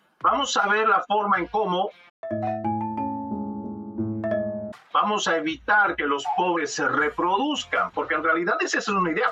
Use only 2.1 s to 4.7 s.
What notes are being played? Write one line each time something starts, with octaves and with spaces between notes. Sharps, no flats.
E5
A2 D#5
F#5
E5
A2 G#5
A5
C#4 A5
G#3
G#3
A2
E5
G#3 D#5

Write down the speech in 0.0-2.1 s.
vamos a ver la forma en cómo